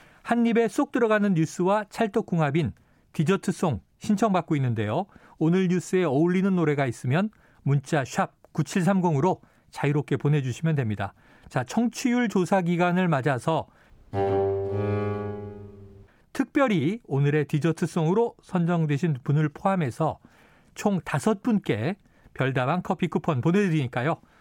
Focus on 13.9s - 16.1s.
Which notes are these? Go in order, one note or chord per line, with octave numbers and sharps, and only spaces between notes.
G2
G#2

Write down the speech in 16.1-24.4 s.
특별히 오늘의 디저트송으로 선정되신 분을 포함해서 총 다섯 분께 별다방 커피 쿠폰 보내드리니까요.